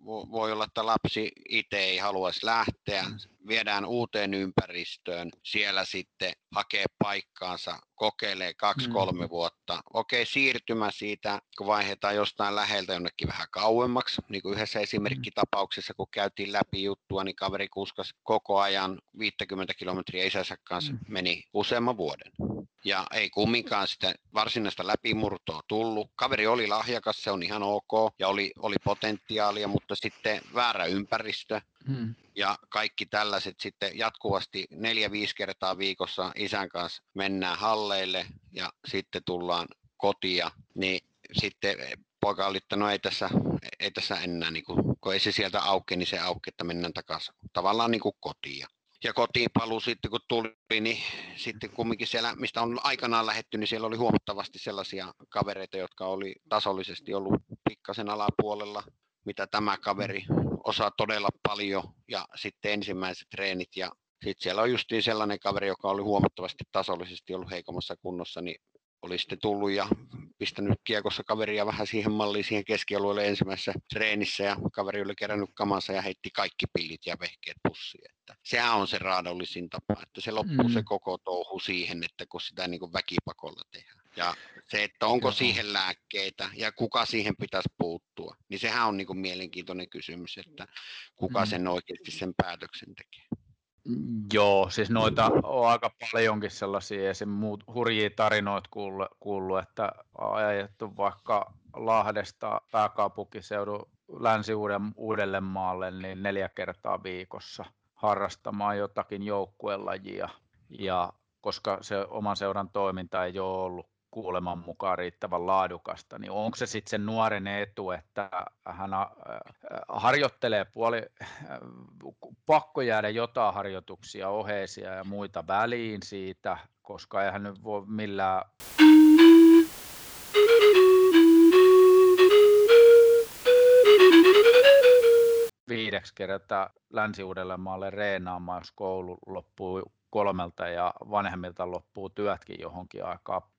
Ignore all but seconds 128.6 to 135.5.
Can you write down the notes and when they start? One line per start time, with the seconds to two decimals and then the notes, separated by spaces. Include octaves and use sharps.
128.79 D#4
129.18 E4
130.34 G#4
130.47 A#4
130.60 G#4
130.74 F#4
131.12 E4
131.52 F#4
132.18 F#4
132.30 G#4
132.68 A#4
133.46 B4
133.85 G#4
133.99 F#4
134.12 E4
134.24 F#4
134.34 G#4
134.43 A#4
134.53 B4
134.63 C#5
134.82 B4
135.02 A#4